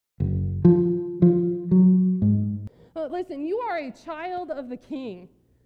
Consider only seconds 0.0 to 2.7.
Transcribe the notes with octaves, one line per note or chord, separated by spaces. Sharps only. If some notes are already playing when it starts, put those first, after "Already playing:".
F#1
F3
F3
F#3
G#2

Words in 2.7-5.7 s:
Uh, listen, you are a child of the King.